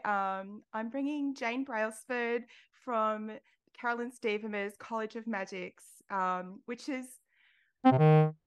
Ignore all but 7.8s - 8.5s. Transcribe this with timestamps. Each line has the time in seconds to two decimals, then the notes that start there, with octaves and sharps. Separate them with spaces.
7.85 C4
7.92 C3
7.98 D#3